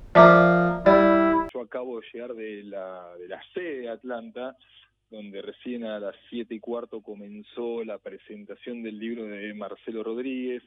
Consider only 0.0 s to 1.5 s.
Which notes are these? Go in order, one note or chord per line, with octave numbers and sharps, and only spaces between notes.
F3 A#3 D5 E5 D6
G3 E4 D5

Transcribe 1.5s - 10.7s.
Yo acabo de llegar de la, de la sede de Atlanta, donde recién a las siete y cuarto comenzó la presentación del libro de Marcelo Rodríguez,